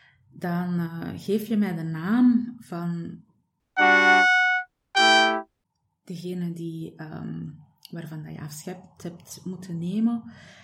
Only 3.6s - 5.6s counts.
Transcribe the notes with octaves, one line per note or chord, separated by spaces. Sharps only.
G3 D4 F#4 F#5
A3 E4 G4 G5